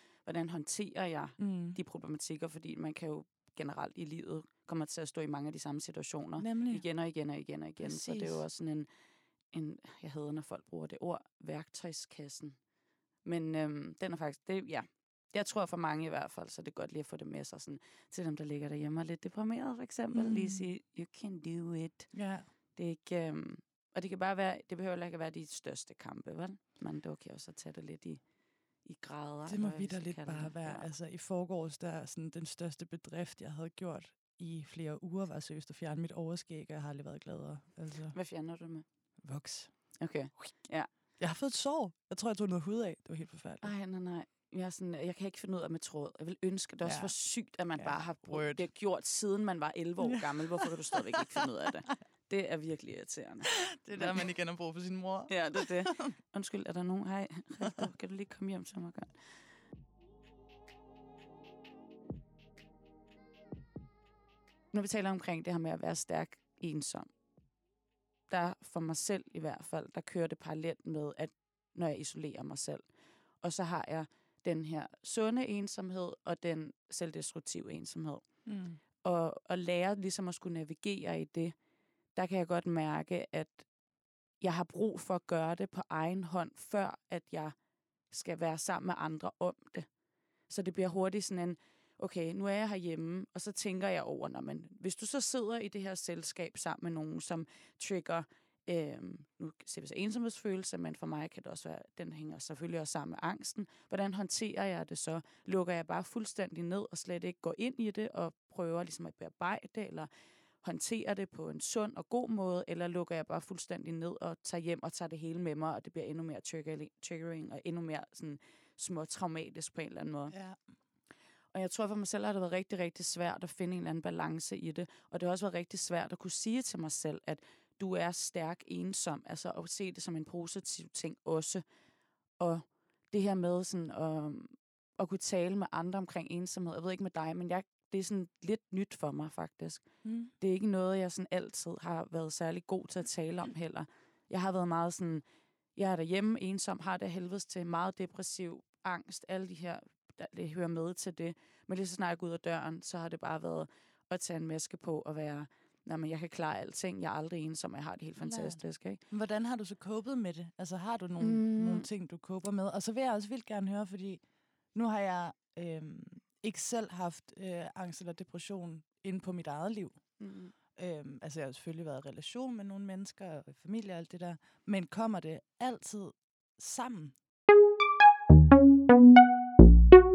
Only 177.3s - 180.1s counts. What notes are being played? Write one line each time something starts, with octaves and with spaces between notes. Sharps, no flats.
G#4
D6
G#5
D#2
C#4
B3
F#5
A#1
F#4